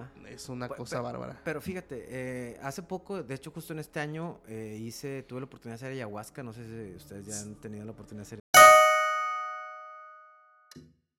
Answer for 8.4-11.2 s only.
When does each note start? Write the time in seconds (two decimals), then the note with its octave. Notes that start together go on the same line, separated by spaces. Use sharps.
8.55 D#5 F#5